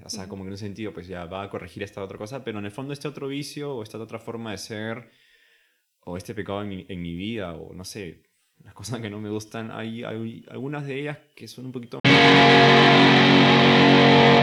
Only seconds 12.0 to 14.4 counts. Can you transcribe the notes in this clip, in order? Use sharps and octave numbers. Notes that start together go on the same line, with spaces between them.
C#3 A#3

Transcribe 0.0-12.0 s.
O sea, uh -huh. como que en un sentido, pues ya va a corregir esta otra cosa, pero en el fondo, este otro vicio, o esta otra forma de ser, o este pecado en mi, en mi vida, o no sé, las cosas que no me gustan, hay, hay, algunas de ellas que son un poquito